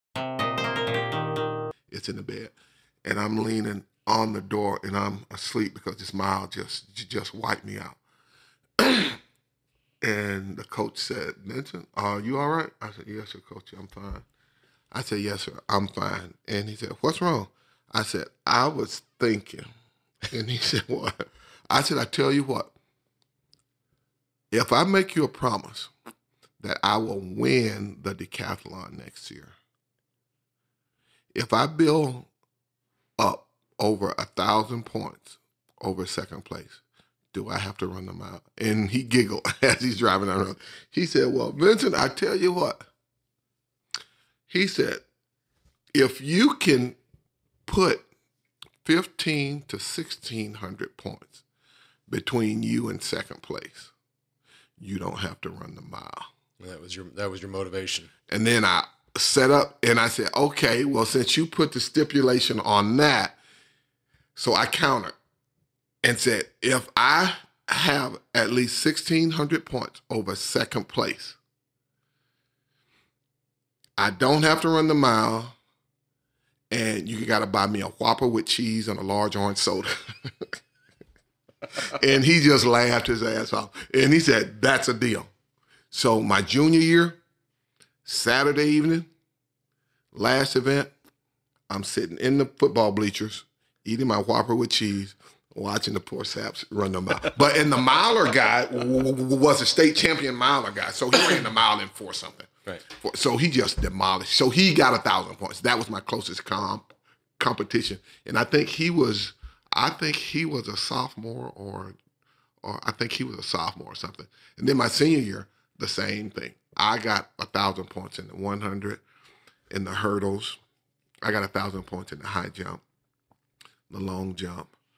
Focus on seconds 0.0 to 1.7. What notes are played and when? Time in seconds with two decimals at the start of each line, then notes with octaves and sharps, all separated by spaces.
0.16 C3
0.39 A#2 D#5
0.58 C5
0.64 A#3
0.76 A#4
0.87 A#2
0.94 G4
1.12 D#3
1.36 D#3